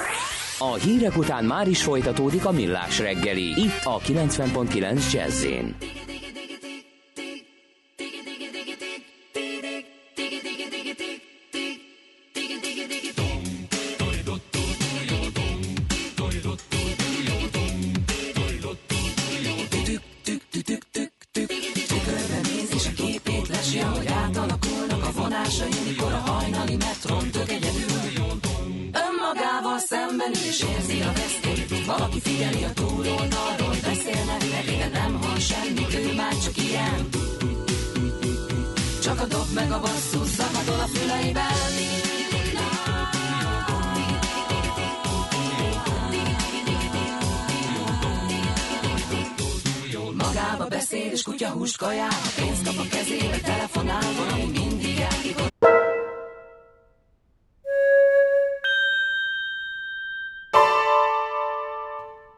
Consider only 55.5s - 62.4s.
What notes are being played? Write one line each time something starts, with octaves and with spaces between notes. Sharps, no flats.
A#4 C5 E5
C#5
G6 G7
A4 D5 A5 B5 C6